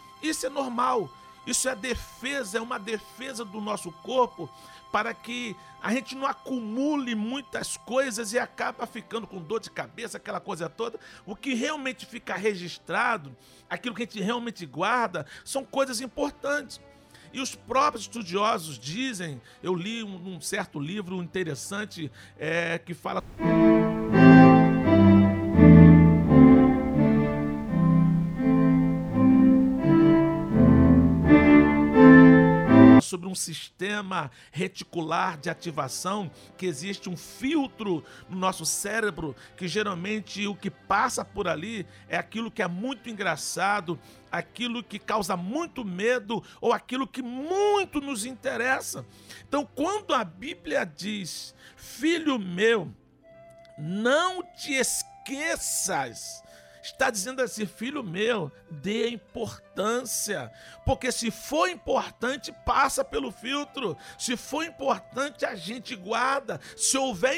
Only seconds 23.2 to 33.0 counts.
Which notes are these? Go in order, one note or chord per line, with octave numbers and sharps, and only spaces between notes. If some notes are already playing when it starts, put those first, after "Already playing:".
E3 A3 E4
A2 E3 A3 C4 G4
G2 G3 E4
E2 E3 A3 D4
D2 D3 C4
D3 A3 D4
G2 E3 C4
E3 A3 C4
A2 G3 C4
D3 G3 E4
E2 C3 A3
D2 D3 A3 D4
E3 C4 A4
A2 A3 C4 E4 G4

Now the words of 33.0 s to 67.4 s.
sobre um sistema reticular de ativação, que existe um filtro no nosso cérebro, que geralmente o que passa por ali é aquilo que é muito engraçado, aquilo que causa muito medo ou aquilo que muito nos interessa. Então, quando a Bíblia diz, filho meu, não te esqueças está dizendo assim: filho meu, dê importância, porque se for importante, passa pelo filtro, se for importante, a gente guarda, se houver